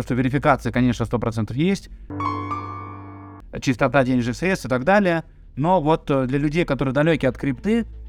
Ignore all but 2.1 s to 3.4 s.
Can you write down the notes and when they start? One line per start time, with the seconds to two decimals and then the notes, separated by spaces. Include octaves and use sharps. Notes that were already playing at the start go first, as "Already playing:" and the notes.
Already playing: G1 G2 D3
2.20 C#6
2.25 C6
2.51 D6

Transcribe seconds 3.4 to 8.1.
чистота денежных средств и так далее, но вот э, для людей, которые далеки от крипты,